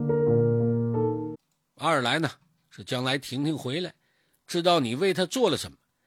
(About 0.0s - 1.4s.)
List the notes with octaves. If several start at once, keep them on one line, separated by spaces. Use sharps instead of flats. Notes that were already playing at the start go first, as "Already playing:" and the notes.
Already playing: D3 A#3
A#4
A#2
A#3
D#3 A4